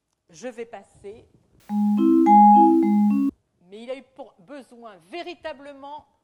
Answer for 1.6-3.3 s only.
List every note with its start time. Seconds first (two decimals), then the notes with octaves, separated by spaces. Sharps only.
1.69 G#3
1.97 C4 E4
2.26 G#3 G#5
2.54 C4 E4
2.83 G#3
3.10 C#4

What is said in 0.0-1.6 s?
je vais passer,